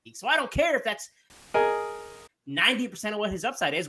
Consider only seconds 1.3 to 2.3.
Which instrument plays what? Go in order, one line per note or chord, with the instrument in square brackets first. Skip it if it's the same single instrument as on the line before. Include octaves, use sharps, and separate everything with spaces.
[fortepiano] G#4 A#4 D#5 G#5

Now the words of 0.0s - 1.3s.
So I don't care if that's